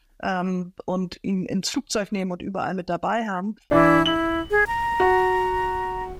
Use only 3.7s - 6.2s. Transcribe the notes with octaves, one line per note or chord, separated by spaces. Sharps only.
E3 D4 E4
E4 F#7
G#4
A#5
F#4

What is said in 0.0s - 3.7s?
ähm, und ihn ins Flugzeug nehmen und überall mit dabei haben.